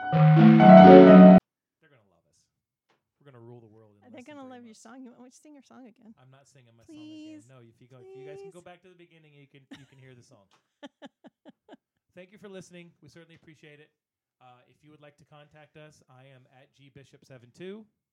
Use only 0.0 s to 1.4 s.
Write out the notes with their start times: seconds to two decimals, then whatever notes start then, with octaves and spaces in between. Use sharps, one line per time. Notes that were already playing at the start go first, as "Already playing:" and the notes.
Already playing: F#5
0.13 D#3
0.36 A3 E4
0.60 F#3 F#5
0.69 E5
0.77 F#5
0.84 C#4 F#4 A4 C#5
1.07 F#3 D#5